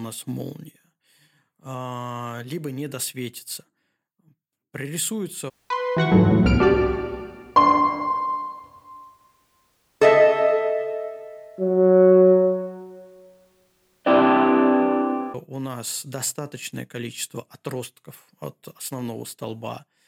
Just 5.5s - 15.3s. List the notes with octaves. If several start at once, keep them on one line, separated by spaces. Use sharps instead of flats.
B4 C6
E3 F#4 F#5 C#6
G#2 C#3 E3 F#3 A3
A2
C2 B3 F6 D7
D4 F#4 G4 D5
C6
A4 D#5 E5
F#3
C4 D4 E4 G4 B4 D5